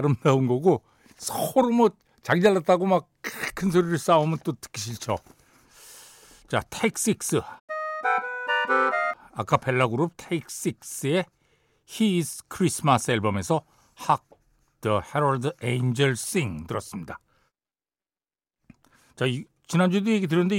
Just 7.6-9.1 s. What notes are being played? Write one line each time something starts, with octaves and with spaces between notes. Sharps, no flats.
D#5
A4 B4 F#5 G5
B4
B4 D5 A#5
C4 G4 A4 B4
D#5 F5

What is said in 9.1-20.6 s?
아카펠라 그룹 테이크 식스의 He Is Christmas 앨범에서 Hark! The Herald Angels Sing 들었습니다. 자, 이, 지난주에도 얘기 들었는데